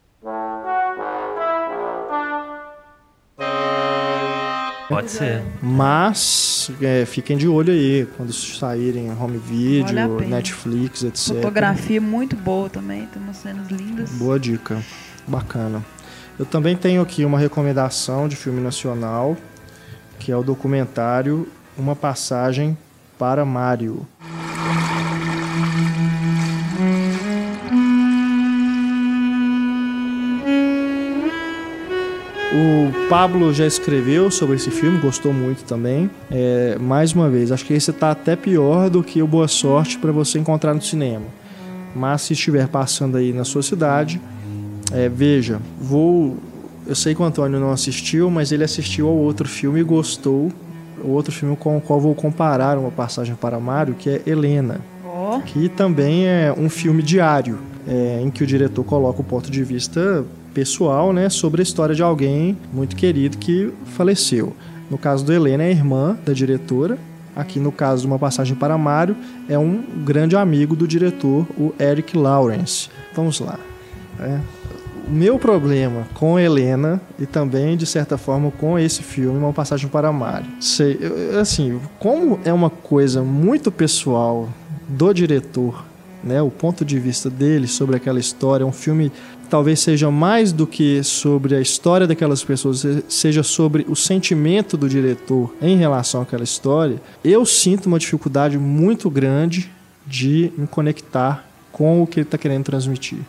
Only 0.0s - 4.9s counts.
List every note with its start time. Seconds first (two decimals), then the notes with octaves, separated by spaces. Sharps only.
0.24 A2
0.65 F#4
0.97 G#1
1.37 E4
1.67 A#1
2.09 D4
3.40 C#3 C4 D#5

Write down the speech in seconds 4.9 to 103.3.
Pode ser. Mas é, fiquem de olho aí quando saírem home video, Vale. Netflix, etc. Fotografia muito boa também, tem umas cenas lindas. Boa dica. Bacana. Eu também tenho aqui uma recomendação de filme nacional, que é o documentário Uma Passagem para Mário. O Pablo já escreveu sobre esse filme, gostou muito também. É, mais uma vez, acho que esse tá até pior do que o Boa Sorte para você encontrar no cinema. Mas se estiver passando aí na sua cidade, é, veja, vou. Eu sei que o Antônio não assistiu, mas ele assistiu ao outro filme e gostou. O outro filme com o qual vou comparar uma passagem para Mário, que é Helena, Ó, que também é um filme diário, é, em que o diretor coloca o ponto de vista pessoal, né, sobre a história de alguém muito querido que faleceu. No caso do Helena, é a irmã da diretora. Aqui no caso de uma passagem para Mário, é um grande amigo do diretor, o Eric Lawrence. Vamos lá. né? O meu problema com Helena e também, de certa forma, com esse filme, Uma Passagem para Mário. Sei, assim, como é uma coisa muito pessoal do diretor, né, o ponto de vista dele sobre aquela história, é um filme talvez seja mais do que sobre a história daquelas pessoas, se- seja sobre o sentimento do diretor em relação àquela história, eu sinto uma dificuldade muito grande de me conectar com o que ele está querendo transmitir.